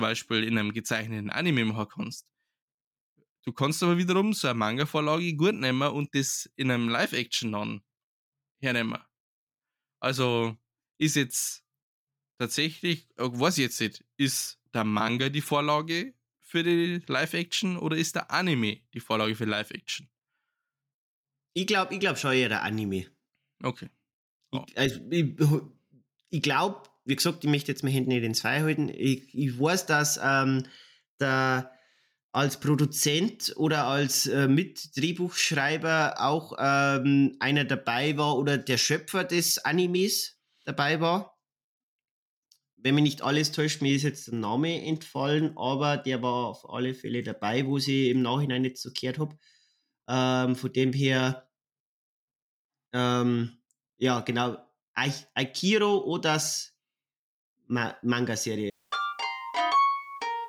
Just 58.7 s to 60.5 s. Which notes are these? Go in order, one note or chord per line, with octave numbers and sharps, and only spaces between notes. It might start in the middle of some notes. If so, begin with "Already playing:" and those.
D6 F6
A#5 C6
D#4 F4 B5
C#6
A#4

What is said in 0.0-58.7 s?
Beispiel in einem gezeichneten Anime machen kannst. Du kannst aber wiederum so eine Manga-Vorlage gut nehmen und das in einem Live-Action dann hernehmen. Also ist jetzt tatsächlich, ich jetzt nicht, ist der Manga die Vorlage für die Live-Action oder ist der Anime die Vorlage für Live-Action? Ich glaube ich glaub schon eher der Anime. Okay. Ich, also, ich, ich glaube, wie gesagt, ich möchte jetzt meine Hände nicht ins Feuer halten. Ich, ich weiß, dass ähm, der als Produzent oder als äh, Mitdrehbuchschreiber auch ähm, einer dabei war oder der Schöpfer des Animes dabei war. Wenn mich nicht alles täuscht, mir ist jetzt der Name entfallen, aber der war auf alle Fälle dabei, wo sie im Nachhinein nicht so gehört habe. Ähm, von dem her, ähm, ja, genau, Ai- Aikiro Odas Ma Manga-Serie,